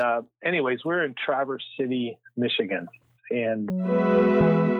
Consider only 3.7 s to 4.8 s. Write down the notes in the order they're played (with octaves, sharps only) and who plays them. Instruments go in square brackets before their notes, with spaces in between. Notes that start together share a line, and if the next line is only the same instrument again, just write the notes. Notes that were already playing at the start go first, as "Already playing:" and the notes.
Already playing: [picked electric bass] F#3
[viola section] G#3 B3 F#4 B4 E5
[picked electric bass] E3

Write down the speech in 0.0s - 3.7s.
uh, anyways, we're in Traverse City, Michigan, and